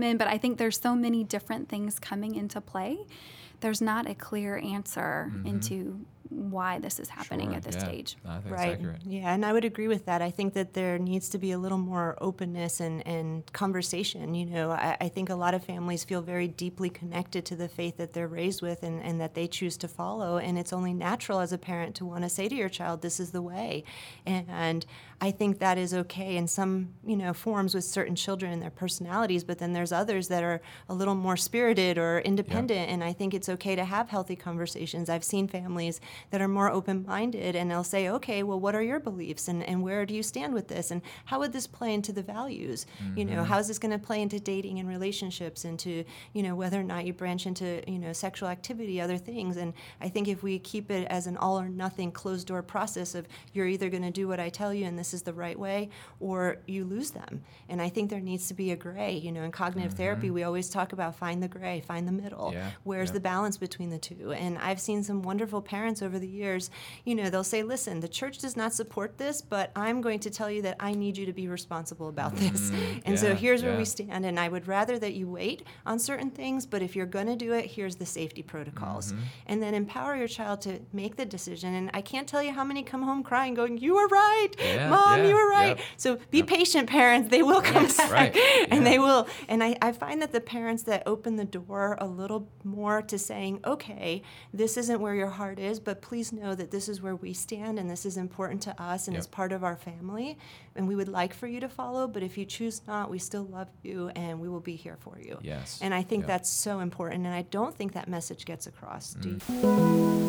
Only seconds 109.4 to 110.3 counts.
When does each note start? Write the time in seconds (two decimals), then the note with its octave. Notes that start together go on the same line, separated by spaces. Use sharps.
109.49 B3
109.63 G#3 B4
109.78 E3 B4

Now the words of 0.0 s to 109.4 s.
in but I think there's so many different things coming into play there's not a clear answer mm-hmm. into why this is happening sure, at this yeah. stage. right. Yeah, and I would agree with that. I think that there needs to be a little more openness and, and conversation. You know, I, I, think a lot of families feel very deeply connected to the faith that they're raised with and, and that they choose to follow. And it's only natural as a parent to want to say to your child, this is the way. And, and I think that is okay in some, you know, forms with certain children and their personalities, but then there's others that are a little more spirited or independent. Yeah. And I think it's okay to have healthy conversations. I've seen families that are more open minded and they'll say, okay, well, what are your beliefs and, and where do you stand with this? And how would this play into the values? Mm-hmm. You know, mm-hmm. how is this going to play into dating and relationships, into, you know, whether or not you branch into, you know, sexual activity, other things. And I think if we keep it as an all or nothing closed door process of you're either going to do what I tell you and this is the right way or you lose them. And I think there needs to be a gray. You know, in cognitive mm-hmm. therapy, we always talk about find the gray, find the middle. Yeah. Where's yeah. the balance between the two? And I've seen some wonderful parents over the years, you know, they'll say, listen, the church does not support this, but I'm going to tell you that I need you to be responsible about this. Mm, and yeah, so here's yeah. where we stand. And I would rather that you wait on certain things, but if you're going to do it, here's the safety protocols. Mm-hmm. And then empower your child to make the decision. And I can't tell you how many come home crying, going, You were right. Yeah, Mom, you were right. yep. So be yep. patient, parents. They will come yes, back. Right. And they will. And I, I find that the parents that open the door a little more to saying, Okay, this isn't where your heart is, but please know that this is where we stand and this is important to us and yep. it's part of our family. And we would like for you to follow, but if you choose not, we still love you and we will be here for you. Yes. And I think that's so important. And I don't think that message gets across. Do mm-hmm.